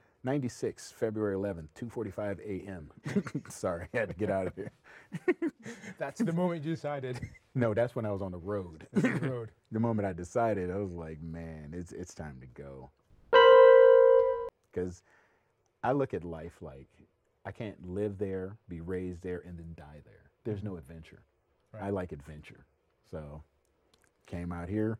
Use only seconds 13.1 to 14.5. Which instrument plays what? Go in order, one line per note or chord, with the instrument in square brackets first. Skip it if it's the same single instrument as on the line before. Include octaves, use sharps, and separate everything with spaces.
[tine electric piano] A#4 C5 B5